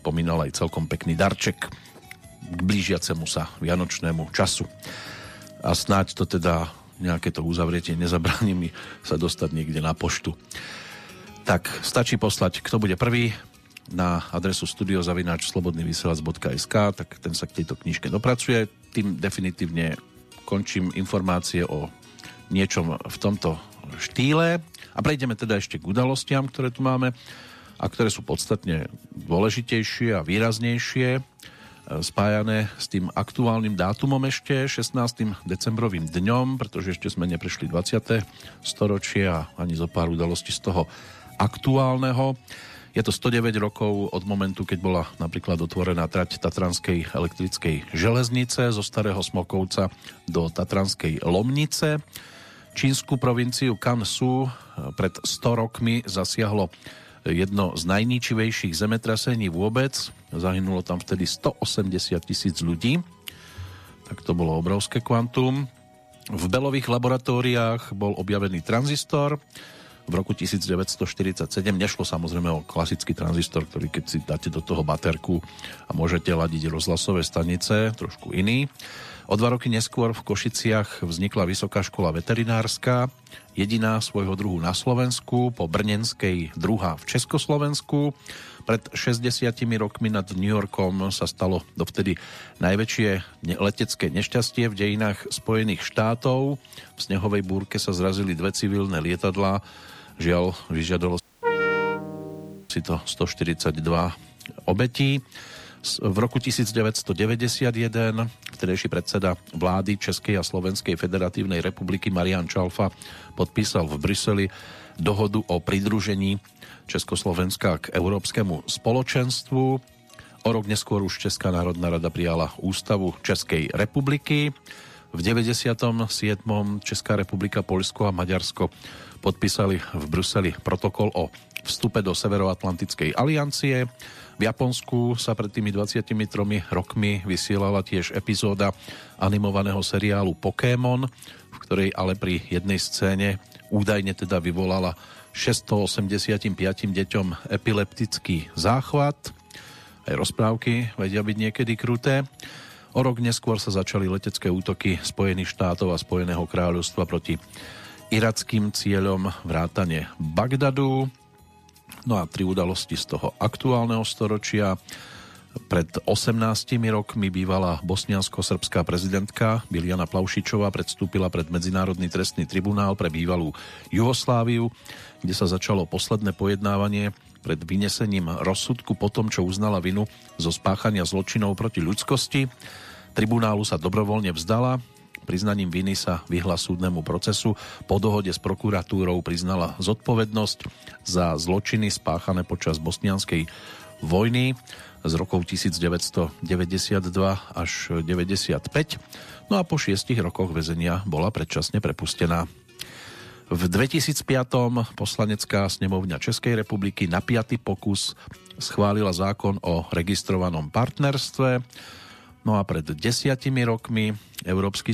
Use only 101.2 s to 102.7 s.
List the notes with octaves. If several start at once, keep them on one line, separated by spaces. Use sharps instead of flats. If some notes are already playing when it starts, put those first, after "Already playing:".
G2 D#3 G3 A#4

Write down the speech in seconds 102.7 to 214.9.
si to 142 obetí. V roku 1991 vtedejší predseda vlády Českej a Slovenskej federatívnej republiky Marian Čalfa podpísal v Bruseli dohodu o pridružení Československa k Európskemu spoločenstvu. O rok neskôr už Česká národná rada prijala ústavu Českej republiky. V 97. Česká republika, Polsko a Maďarsko podpísali v Bruseli protokol o vstupe do Severoatlantickej aliancie. V Japonsku sa pred tými 23 rokmi vysielala tiež epizóda animovaného seriálu Pokémon, v ktorej ale pri jednej scéne údajne teda vyvolala 685 deťom epileptický záchvat. Aj rozprávky vedia byť niekedy kruté. O rok neskôr sa začali letecké útoky Spojených štátov a Spojeného kráľovstva proti irackým cieľom vrátane Bagdadu. No a tri udalosti z toho aktuálneho storočia. Pred 18 rokmi bývalá bosniansko-srbská prezidentka Biljana Plaušičová predstúpila pred Medzinárodný trestný tribunál pre bývalú Jugosláviu, kde sa začalo posledné pojednávanie pred vynesením rozsudku po tom, čo uznala vinu zo spáchania zločinov proti ľudskosti. Tribunálu sa dobrovoľne vzdala, Priznaním viny sa vyhla súdnemu procesu. Po dohode s prokuratúrou priznala zodpovednosť za zločiny spáchané počas bosnianskej vojny z rokov 1992 až 95. No a po šiestich rokoch väzenia bola predčasne prepustená. V 2005. poslanecká snemovňa Českej republiky na piatý pokus schválila zákon o registrovanom partnerstve. No a pred desiatimi rokmi Európsky